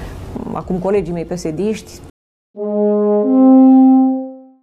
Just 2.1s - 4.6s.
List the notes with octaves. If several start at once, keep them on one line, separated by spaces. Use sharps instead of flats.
G#3
C4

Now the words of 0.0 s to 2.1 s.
acum colegii mei pesediști,